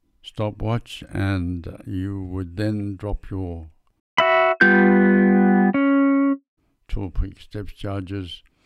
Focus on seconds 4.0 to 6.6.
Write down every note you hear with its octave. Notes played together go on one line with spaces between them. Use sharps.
F#4 E5 B5
G3 B3 F4 G6
C#4